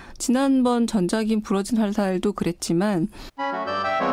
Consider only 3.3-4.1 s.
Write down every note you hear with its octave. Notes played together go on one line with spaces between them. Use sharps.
C#4 B5
F#3 A3 F#4
G2 D5 E6 G6
E5 G5 E6
F3 G#3 B3 C4 C#5